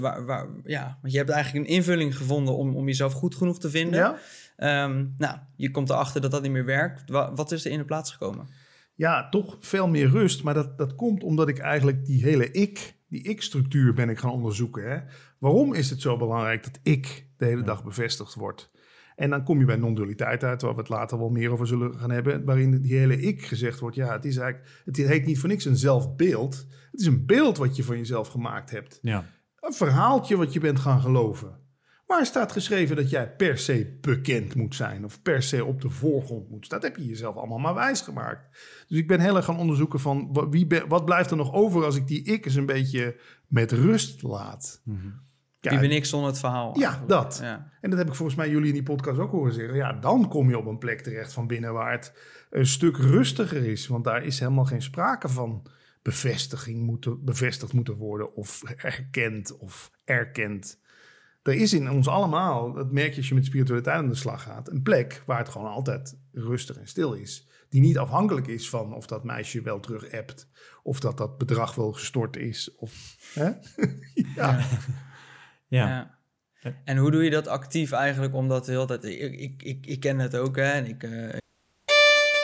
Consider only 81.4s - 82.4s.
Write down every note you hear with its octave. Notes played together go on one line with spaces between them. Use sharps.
D5